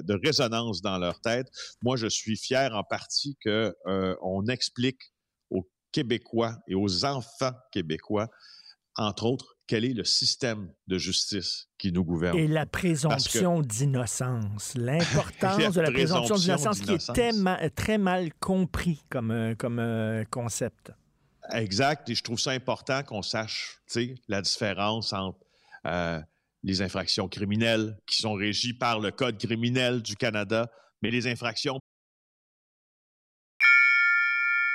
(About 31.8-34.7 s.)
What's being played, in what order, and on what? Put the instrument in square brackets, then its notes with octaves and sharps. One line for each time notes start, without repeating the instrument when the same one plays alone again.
[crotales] F6 A6 C#7 D7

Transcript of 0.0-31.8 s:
de résonance dans leur tête. Moi, je suis fier en partie que euh, on explique aux Québécois et aux enfants québécois, entre autres, quel est le système de justice qui nous gouverne. Et la présomption d'innocence. L'importance de la présomption d'innocence qui est très mal compris comme, euh, comme euh, concept. Exact. Et je trouve ça important qu'on sache, la différence entre euh, les infractions criminelles qui sont régies par le Code criminel du Canada, mais les infractions